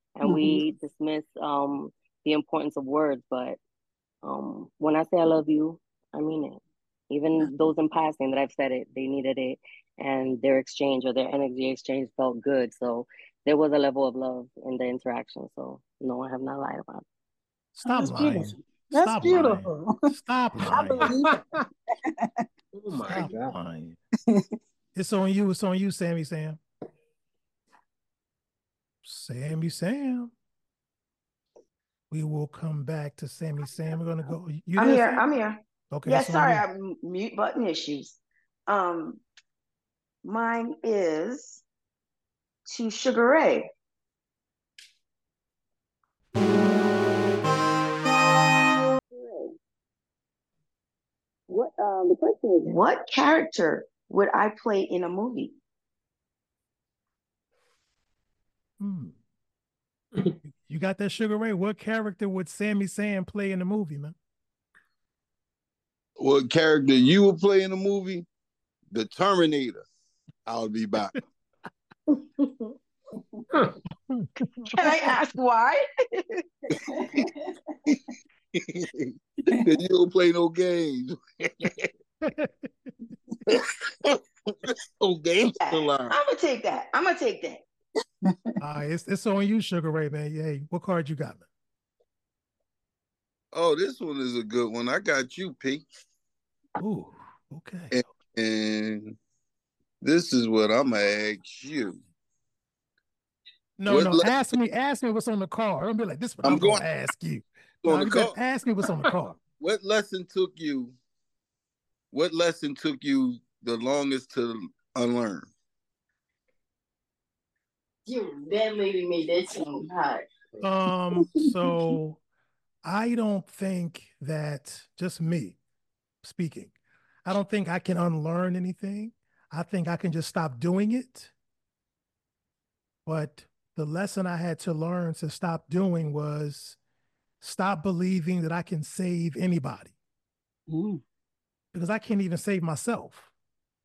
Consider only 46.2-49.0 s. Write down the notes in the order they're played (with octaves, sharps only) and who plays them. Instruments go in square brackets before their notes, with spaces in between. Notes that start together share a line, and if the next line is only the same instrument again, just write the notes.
[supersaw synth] A2 G3 G#3 [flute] F#4
[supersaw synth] D#3 [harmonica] C4 C5 [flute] G5
[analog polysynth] C4 [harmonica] D#5 D#6 [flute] A5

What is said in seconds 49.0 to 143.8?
What um the question is What character would I play in a movie? Hmm. You got that Sugar Ray? What character would Sammy Sam play in the movie, man? What character you would play in the movie? The Terminator. I'll be back. Can I ask why? Cause you don't play no games. no games to I'm gonna take that. I'm gonna take that. Uh, it's it's on you, Sugar Ray, man. Hey, what card you got, man? Oh, this one is a good one. I got you, Pete. Ooh, okay. And this is what I'm gonna ask you. No, What no. le- ask me, ask me what's on the card. I'm gonna be like, this is what I'm I'm, gonna ask you. On No, the you better card. ask me what's on the card. What lesson took you? What lesson took you the longest to unlearn? You that lady made that sound hard. Um, so I don't think that just me speaking, I don't think I can unlearn anything. I think I can just stop doing it. But the lesson I had to learn to stop doing was stop believing that I can save anybody Mm. because I can't even save myself.